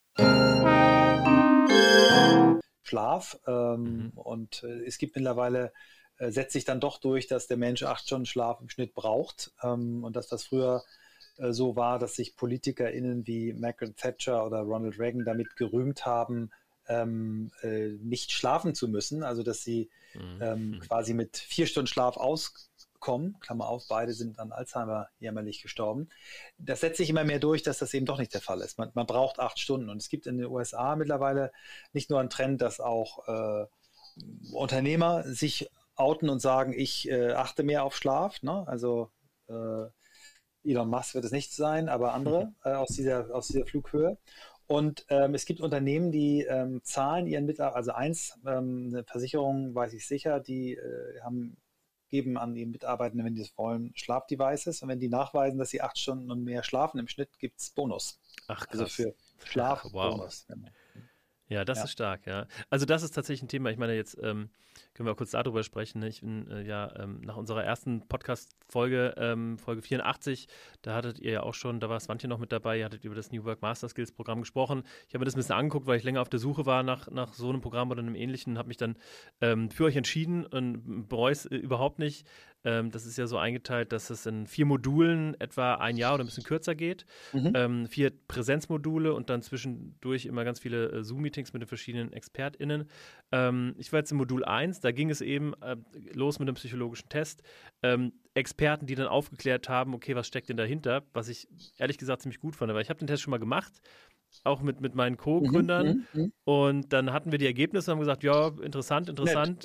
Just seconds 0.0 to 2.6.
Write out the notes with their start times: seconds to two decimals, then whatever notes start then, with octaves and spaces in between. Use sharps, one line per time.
0.18 D#2 C3 G#3 C5 F6
0.64 D#4 G5
1.25 C4 D4 D#4
1.69 G#3 A#3 G4 A4 C5 G6 G#6
2.09 C3 E3 G#3 F#5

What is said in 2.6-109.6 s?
Schlaf. Ähm, mhm. Und äh, es gibt mittlerweile, äh, setzt sich dann doch durch, dass der Mensch acht Stunden Schlaf im Schnitt braucht. Ähm, und dass das früher äh, so war, dass sich PolitikerInnen wie Margaret Thatcher oder Ronald Reagan damit gerühmt haben, ähm, äh, nicht schlafen zu müssen, also dass sie mhm. ähm, quasi mit vier Stunden Schlaf auskommen, Klammer auf, beide sind an Alzheimer jämmerlich gestorben. Das setzt sich immer mehr durch, dass das eben doch nicht der Fall ist. Man, man braucht acht Stunden und es gibt in den USA mittlerweile nicht nur einen Trend, dass auch äh, Unternehmer sich outen und sagen, ich äh, achte mehr auf Schlaf, ne? also äh, Elon Musk wird es nicht sein, aber andere äh, aus, dieser, aus dieser Flughöhe. Und ähm, es gibt Unternehmen, die ähm, zahlen ihren Mitarbeitern, also eins, ähm, eine Versicherung, weiß ich sicher, die äh, haben, geben an die Mitarbeitenden, wenn die es wollen, Schlafdevices. Und wenn die nachweisen, dass sie acht Stunden und mehr schlafen im Schnitt, gibt es Bonus. Ach, also krass. Also für Schlaf Ach, wow. Bonus. Ja, das ja. ist stark, ja. Also das ist tatsächlich ein Thema, ich meine, jetzt ähm, können wir auch kurz darüber sprechen. Ne? Ich bin äh, ja ähm, nach unserer ersten Podcast-Folge, ähm, Folge 84, da hattet ihr ja auch schon, da war Swantje noch mit dabei, ihr hattet über das New Work Master Skills Programm gesprochen. Ich habe mir das ein bisschen angeguckt, weil ich länger auf der Suche war nach, nach so einem Programm oder einem ähnlichen, habe mich dann ähm, für euch entschieden und bereue es äh, überhaupt nicht. Ähm, das ist ja so eingeteilt, dass es in vier Modulen etwa ein Jahr oder ein bisschen kürzer geht. Mhm. Ähm, vier Präsenzmodule und dann zwischendurch immer ganz viele äh, Zoom-Meetings mit den verschiedenen ExpertInnen. Ähm, ich war jetzt im Modul 1, da ging es eben äh, los mit einem psychologischen Test. Ähm, Experten, die dann aufgeklärt haben, okay, was steckt denn dahinter, was ich ehrlich gesagt ziemlich gut fand, weil ich habe den Test schon mal gemacht auch mit, mit meinen Co-Gründern. Mhm, mhm, mhm, und dann hatten wir die Ergebnisse und haben gesagt, ja, interessant, interessant,